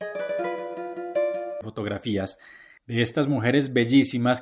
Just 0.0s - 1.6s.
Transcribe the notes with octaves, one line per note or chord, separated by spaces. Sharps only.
G#4 D#5
B4 D5
D5
F4
B4
F4
F4
F4
F4 D5
F4